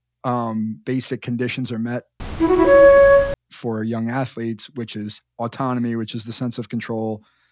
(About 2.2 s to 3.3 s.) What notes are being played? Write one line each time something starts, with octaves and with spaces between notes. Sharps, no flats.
E4
F#4
E4
C#5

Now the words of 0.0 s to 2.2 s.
um, basic conditions are met,